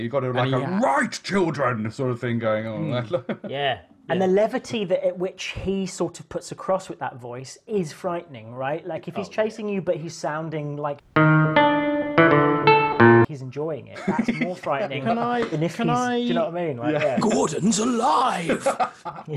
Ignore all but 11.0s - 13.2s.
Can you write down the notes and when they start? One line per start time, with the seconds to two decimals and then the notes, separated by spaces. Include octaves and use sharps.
11.16 D#3
11.56 D4
12.18 E3
12.31 D3
12.67 A4
13.00 A#2